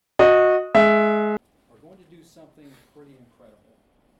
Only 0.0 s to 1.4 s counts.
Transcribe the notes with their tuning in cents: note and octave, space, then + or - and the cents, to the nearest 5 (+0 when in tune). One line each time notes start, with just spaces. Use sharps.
F#4 -20 D#5 +0
G#3 +25 E5 +5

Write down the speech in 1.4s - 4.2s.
are going to do something pretty incredible.